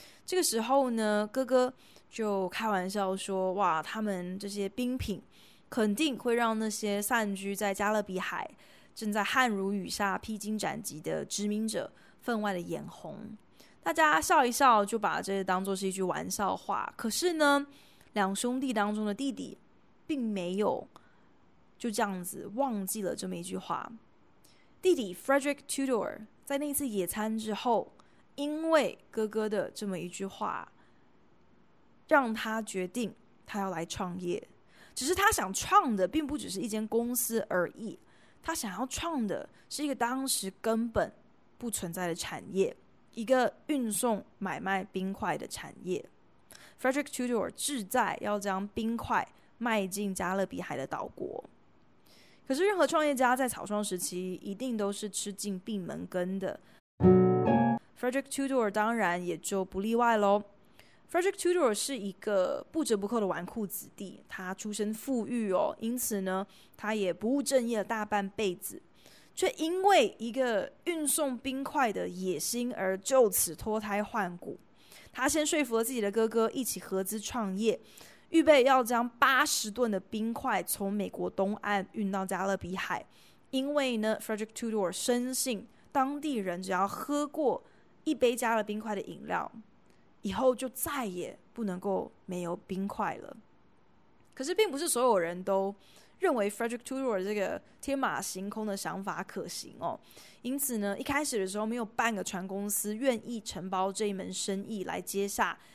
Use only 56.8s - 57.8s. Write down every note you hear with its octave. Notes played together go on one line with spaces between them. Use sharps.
B2 D3 F3 F#3
C3 A#3 C#5 G#5 A5